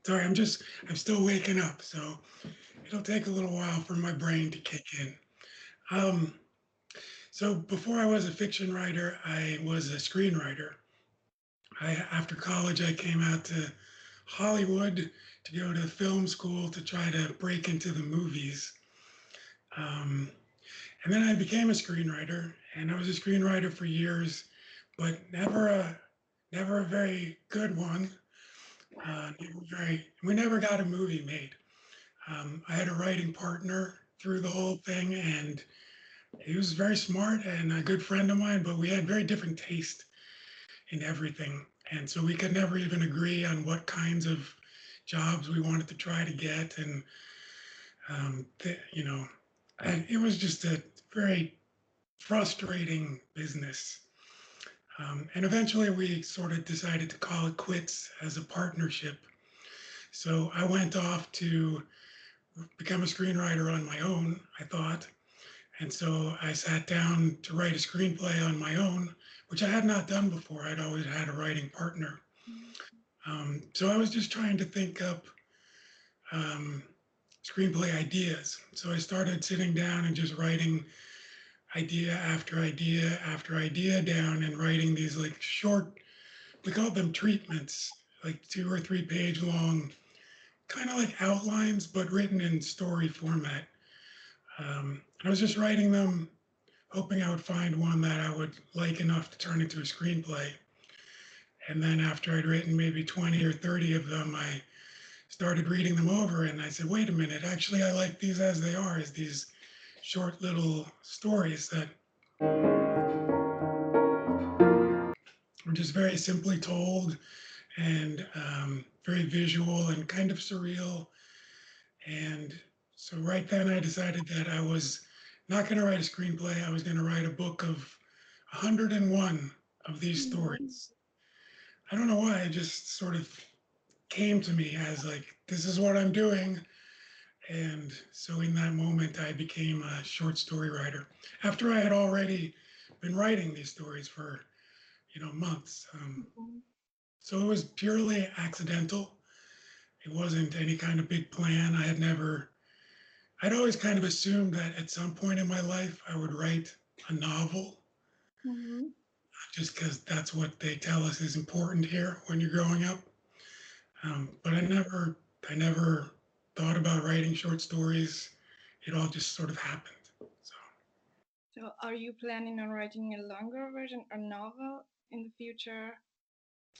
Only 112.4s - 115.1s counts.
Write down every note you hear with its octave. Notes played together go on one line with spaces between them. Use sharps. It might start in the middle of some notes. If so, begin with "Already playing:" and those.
Already playing: D#3 G#3 C#4
G#3 C#4
D#3
C#4 A#4
D#3
C#4 A#4
F2
F3 A#3 F4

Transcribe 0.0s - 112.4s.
Sorry, I'm just, I'm still waking up, so it'll take a little while for my brain to kick in. So before I was a fiction writer, I was a screenwriter. I, after college, I came out to Hollywood to go to film school to try to break into the movies. Um, and then I became a screenwriter, and I was a screenwriter for years, but never a never a very good one. Uh, very, we never got a movie made. Um, I had a writing partner through the whole thing, and he was very smart and a good friend of mine, but we had very different taste in everything. And so we could never even agree on what kinds of jobs we wanted to try to get. And, um, th- you know, it was just a very frustrating business. Um, and eventually we sort of decided to call it quits as a partnership. So I went off to become a screenwriter on my own, I thought. And so I sat down to write a screenplay on my own, which I had not done before. I'd always had a writing partner. Um, so I was just trying to think up um, screenplay ideas. So I started sitting down and just writing idea after idea after idea down and writing these like short, we call them treatments, like two or three page long, kind of like outlines, but written in story format. Um, I was just writing them, hoping I would find one that I would like enough to turn into a screenplay. And then after I'd written maybe 20 or 30 of them, I started reading them over and I said, wait a minute, actually, I like these as they are, as these short little stories that